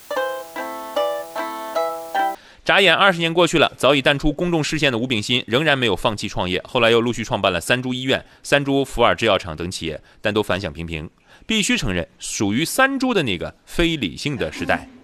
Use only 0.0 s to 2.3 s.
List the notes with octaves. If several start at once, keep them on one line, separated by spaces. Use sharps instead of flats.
D5
E3 C5
A3 C4 E4
E3 D5
A3 C4 E4
E3 E5
G3 E4 G5